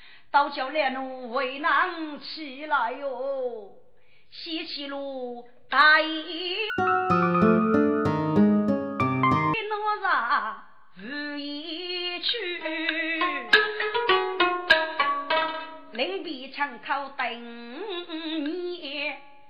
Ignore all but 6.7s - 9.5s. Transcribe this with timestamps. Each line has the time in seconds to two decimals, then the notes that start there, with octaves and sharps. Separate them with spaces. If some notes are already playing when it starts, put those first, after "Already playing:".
Already playing: F6 F#6
6.78 F#4
6.87 E6
7.10 F3 D#6
7.22 D6
7.35 D#6
7.42 A3
7.74 D4
8.05 D#3
8.36 G#3
8.68 C#4
9.00 C3 D6
9.23 C6
9.31 D#3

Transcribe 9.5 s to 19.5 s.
哪吒。如一去，临别枪口等你。